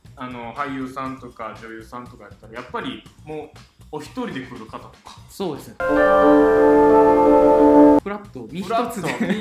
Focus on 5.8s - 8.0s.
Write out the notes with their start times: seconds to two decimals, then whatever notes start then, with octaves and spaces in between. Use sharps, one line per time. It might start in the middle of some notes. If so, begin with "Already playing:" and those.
Already playing: C5 F5
5.88 D3
5.96 D5 G5
6.05 G3
6.22 D3
6.38 A3
6.57 F3
6.73 F3
6.89 A3
7.07 F3
7.25 D3
7.42 D3
7.58 D3
7.75 D3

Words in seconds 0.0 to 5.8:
あの俳優さんとか女優さんとかやったらやっぱりもうお一人で来る方とか。そうですね。